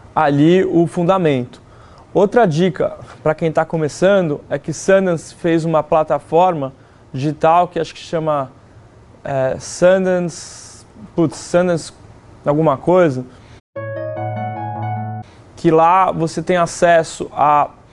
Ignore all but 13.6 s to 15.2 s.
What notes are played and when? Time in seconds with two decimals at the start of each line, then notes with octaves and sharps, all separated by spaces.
13.75 A2 C#5
13.96 A2 D#5
14.16 A2 F#5
14.36 A3 F#5
14.55 A2 G#5
14.75 A2
14.82 F#5
14.96 A3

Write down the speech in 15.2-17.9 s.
que lá você tem acesso a